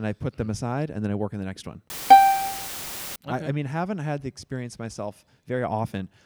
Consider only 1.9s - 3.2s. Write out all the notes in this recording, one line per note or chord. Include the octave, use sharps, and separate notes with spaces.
G5